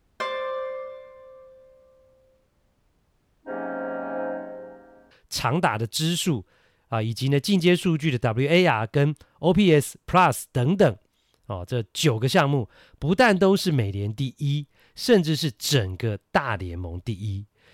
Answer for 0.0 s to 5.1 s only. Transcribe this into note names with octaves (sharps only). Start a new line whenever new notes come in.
C5 D5 D6
G#2 C3 F#3 A#3 C#4 D#4